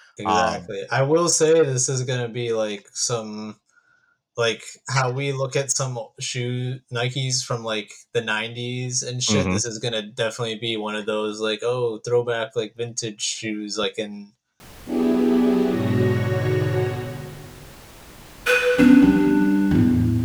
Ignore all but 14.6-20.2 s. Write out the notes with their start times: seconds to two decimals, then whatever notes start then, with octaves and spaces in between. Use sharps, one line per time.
14.84 F#3 B3 D4 E4 G4 G#4
15.68 G#2 B2 D3 F#4 C#5 A#6
18.47 B4
18.78 B3 C#4 D4
19.02 G3
19.71 E2 A2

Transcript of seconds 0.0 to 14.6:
Um, exactly. I will say this is gonna be like some like how we look at some shoe Nikes from like the nineties and shit. Mhm. This is gonna definitely be one of those like, oh, throwback like vintage shoes like in